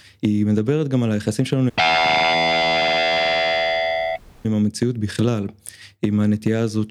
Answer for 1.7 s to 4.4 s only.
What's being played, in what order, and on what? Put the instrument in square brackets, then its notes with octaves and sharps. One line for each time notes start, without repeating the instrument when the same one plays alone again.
[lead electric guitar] E5 F#5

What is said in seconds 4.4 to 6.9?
עם המציאות בכלל, עם הנטייה הזאת